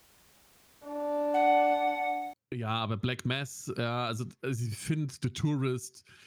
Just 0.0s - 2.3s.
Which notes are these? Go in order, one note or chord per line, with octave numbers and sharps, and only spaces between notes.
D4
F#5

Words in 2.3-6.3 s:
Ja, aber Black Mass, ja, also, also ich finde The Tourist,